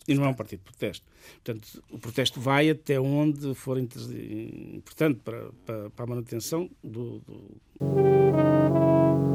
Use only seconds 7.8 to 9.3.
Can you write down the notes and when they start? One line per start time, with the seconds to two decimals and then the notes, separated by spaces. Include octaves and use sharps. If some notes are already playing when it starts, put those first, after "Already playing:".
Already playing: F#2 C#3 E3
7.90 G4
8.31 D#4
8.70 E4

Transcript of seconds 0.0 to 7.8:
E não é um partido de protesto. Portanto, o protesto vai até onde for importante para, para, para a manutenção do, do,